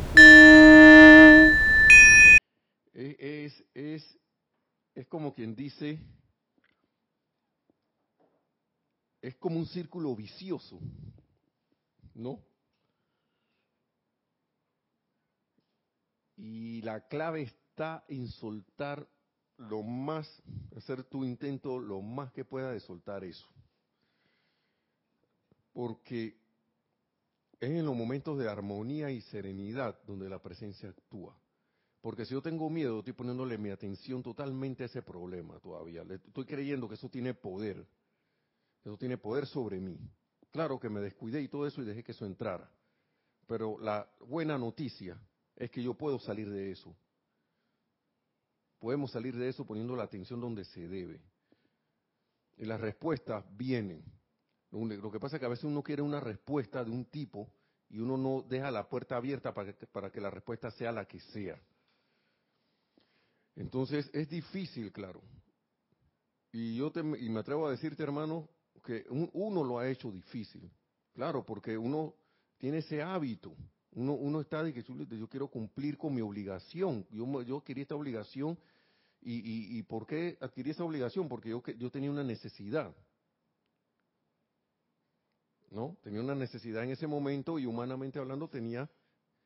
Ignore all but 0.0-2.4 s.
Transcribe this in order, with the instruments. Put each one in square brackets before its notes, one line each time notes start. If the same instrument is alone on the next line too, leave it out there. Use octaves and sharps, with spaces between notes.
[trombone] D#4 [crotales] A6
[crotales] D#7